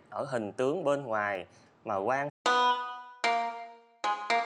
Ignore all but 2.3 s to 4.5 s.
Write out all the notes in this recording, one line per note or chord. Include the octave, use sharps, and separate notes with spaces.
B3
A#3
G#3
A#3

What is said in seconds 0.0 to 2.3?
ở hình tướng bên ngoài, mà quan